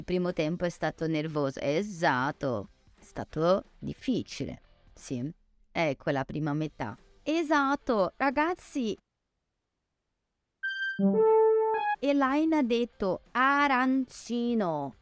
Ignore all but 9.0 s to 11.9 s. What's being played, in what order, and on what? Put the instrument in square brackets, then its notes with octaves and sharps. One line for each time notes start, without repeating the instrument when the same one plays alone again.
[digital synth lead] G6
G3
A4
G#5